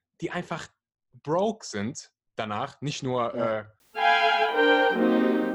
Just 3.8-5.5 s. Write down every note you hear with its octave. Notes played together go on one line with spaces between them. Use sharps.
A4 F5 G5 G#5 B5
D4 A#4 C5 G5
F#3 A#3 C4 D#4 G4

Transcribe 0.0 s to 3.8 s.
die einfach broke sind danach, nicht nur ja. äh,